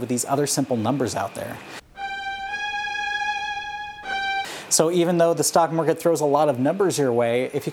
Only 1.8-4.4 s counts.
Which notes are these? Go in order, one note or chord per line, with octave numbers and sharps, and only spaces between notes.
G5
G#5
G5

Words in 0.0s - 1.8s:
with these other simple numbers out there.